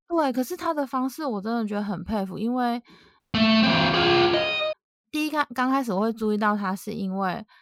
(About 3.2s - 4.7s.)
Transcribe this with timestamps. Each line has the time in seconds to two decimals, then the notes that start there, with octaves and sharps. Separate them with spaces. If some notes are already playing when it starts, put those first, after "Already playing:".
3.34 A3
3.63 E3 C4
3.94 F4 G#4
4.34 D#5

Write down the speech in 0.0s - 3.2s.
对，可是他的方式我真的觉得很佩服，因为